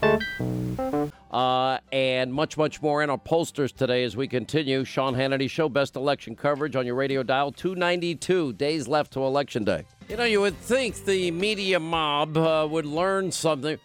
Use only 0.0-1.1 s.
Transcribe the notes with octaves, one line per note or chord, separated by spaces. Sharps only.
D2 G#3 A3 A5 A6
G6 B6
B1
C4
D3